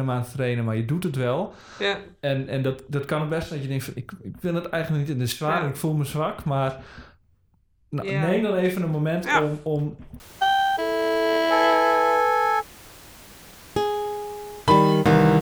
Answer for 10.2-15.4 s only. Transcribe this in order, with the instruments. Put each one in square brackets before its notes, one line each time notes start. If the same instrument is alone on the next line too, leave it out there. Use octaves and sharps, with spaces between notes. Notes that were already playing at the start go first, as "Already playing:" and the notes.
[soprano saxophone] G5
[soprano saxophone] E4 [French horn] A4
[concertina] A4 G#5 [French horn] B4
[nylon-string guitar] G#4
[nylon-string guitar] D#3 G3 [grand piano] B5
[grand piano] C2 [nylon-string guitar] D#3 E3